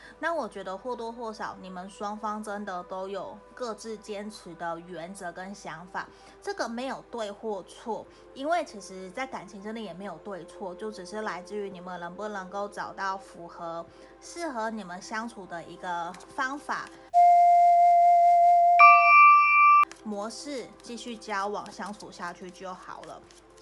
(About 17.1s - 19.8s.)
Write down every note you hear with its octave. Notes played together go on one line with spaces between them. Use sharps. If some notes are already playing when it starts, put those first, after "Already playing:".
F5
D6 D7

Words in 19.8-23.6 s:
模式，继续交往相处下去就好了。